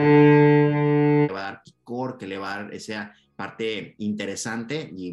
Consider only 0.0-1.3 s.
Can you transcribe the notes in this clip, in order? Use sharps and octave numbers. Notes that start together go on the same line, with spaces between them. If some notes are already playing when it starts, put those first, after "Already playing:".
Already playing: D3
D3